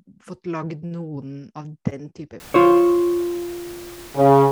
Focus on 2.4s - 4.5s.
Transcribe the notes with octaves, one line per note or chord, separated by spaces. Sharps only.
F4 C5 C#5
C#3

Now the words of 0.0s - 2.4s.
fått lagd noen av den type